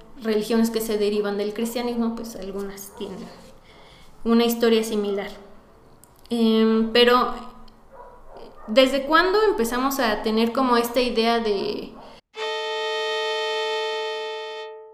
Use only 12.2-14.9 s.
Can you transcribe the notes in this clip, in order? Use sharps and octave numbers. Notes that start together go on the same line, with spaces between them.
A4 D#5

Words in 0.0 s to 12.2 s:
religiones que se derivan del cristianismo, pues algunas tienen una historia similar. Em, pero, ¿desde cuándo empezamos a tener como esta idea de